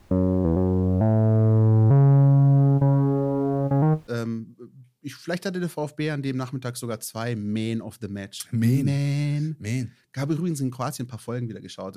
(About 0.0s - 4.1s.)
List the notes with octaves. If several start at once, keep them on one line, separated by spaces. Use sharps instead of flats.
F#2
E2
F#2
A2
C#3
C#3
C#3
D#3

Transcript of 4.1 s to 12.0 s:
Ähm, ich, vielleicht hatte der VfB an dem Nachmittag sogar zwei Man of the Match. Man. Man. Man. Habe übrigens in Kroatien ein paar Folgen wieder geschaut.